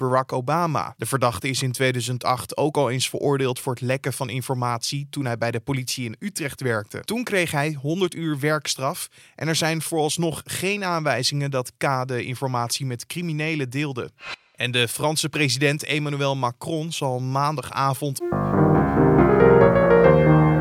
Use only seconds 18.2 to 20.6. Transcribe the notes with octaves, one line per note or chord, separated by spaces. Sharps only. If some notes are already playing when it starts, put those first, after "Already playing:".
Already playing: F4
G1
G2 D#3
C#2
C3 D#3
C2 F4
G#4
C3 F3 A#4
A#4
A#1 C#5
C#5
A#2 F3
A#4
D#2 C5
D#3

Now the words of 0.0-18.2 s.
Barack Obama. De verdachte is in 2008 ook al eens veroordeeld voor het lekken van informatie toen hij bij de politie in Utrecht werkte. Toen kreeg hij 100 uur werkstraf en er zijn vooralsnog geen aanwijzingen dat K de informatie met criminelen deelde. En de Franse president Emmanuel Macron zal maandagavond